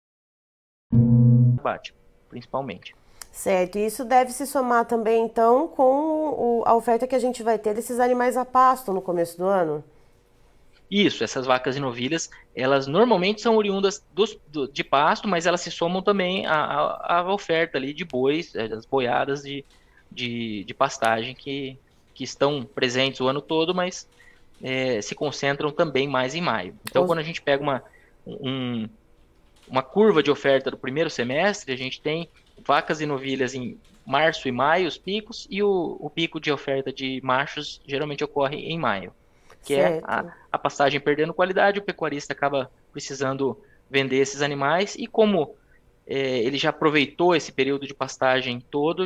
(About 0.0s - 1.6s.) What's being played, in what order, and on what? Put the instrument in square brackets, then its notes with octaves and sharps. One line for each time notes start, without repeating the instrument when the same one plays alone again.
[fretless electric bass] B2 A#3